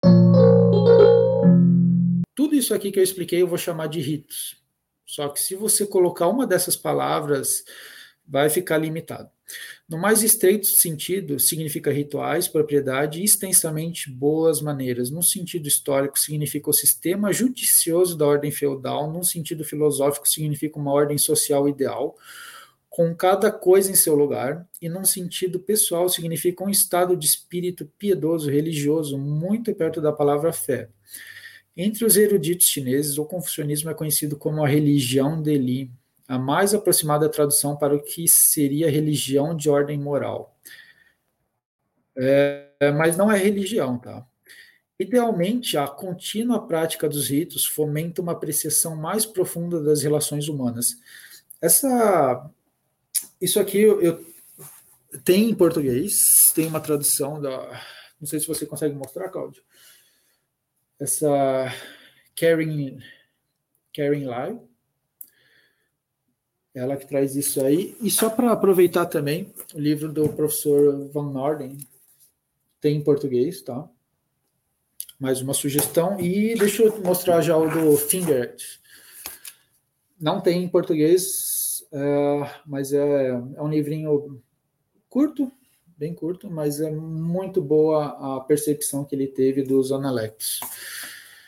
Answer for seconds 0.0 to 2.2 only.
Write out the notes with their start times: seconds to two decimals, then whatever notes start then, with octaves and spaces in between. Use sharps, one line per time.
0.03 A#2 F3 C#5
0.34 C5
0.39 A#4
0.73 G#4
0.86 A#4
0.99 G#4
1.43 C3 F3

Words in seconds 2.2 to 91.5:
Tudo isso aqui que eu expliquei eu vou chamar de ritos. Só que se você colocar uma dessas palavras, vai ficar limitado. No mais estreito sentido, significa rituais, propriedade e extensamente boas maneiras. No sentido histórico, significa o sistema judicioso da ordem feudal. No sentido filosófico, significa uma ordem social ideal, com cada coisa em seu lugar. E num sentido pessoal, significa um estado de espírito piedoso, religioso, muito perto da palavra fé. Entre os eruditos chineses, o confucionismo é conhecido como a religião de Li, a mais aproximada tradução para o que seria religião de ordem moral. É, mas não é religião, tá? Idealmente, a contínua prática dos ritos fomenta uma apreciação mais profunda das relações humanas. Essa, isso aqui eu, eu tem em português, tem uma tradução da, não sei se você consegue mostrar, Cláudio. Essa Karen, Karen Lai, ela que traz isso aí. E só para aproveitar também, o livro do professor Van Norden tem em português, tá? Mais uma sugestão. E deixa eu mostrar já o do Fingert. Não tem em português, é, mas é, é um livrinho curto, bem curto, mas é muito boa a percepção que ele teve dos analectos.